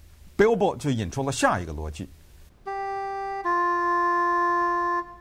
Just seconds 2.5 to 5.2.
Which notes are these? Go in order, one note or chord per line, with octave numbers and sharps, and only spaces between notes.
G4
F4